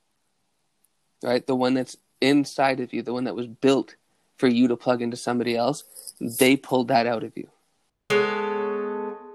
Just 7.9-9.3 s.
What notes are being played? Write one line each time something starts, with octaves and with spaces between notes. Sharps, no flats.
G#3 B3 A4 C#5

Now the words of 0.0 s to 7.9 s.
Right? The one that's inside of you, the one that was built for you to plug into somebody else, they pulled that out of you.